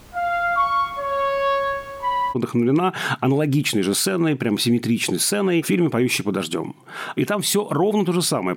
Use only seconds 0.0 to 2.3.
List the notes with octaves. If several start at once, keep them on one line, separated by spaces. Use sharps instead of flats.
F5
C#6
C#5
B5